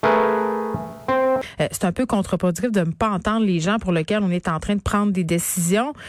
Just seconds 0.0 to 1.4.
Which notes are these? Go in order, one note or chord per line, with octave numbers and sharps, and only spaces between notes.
A3 G#4 A#4 B4
C4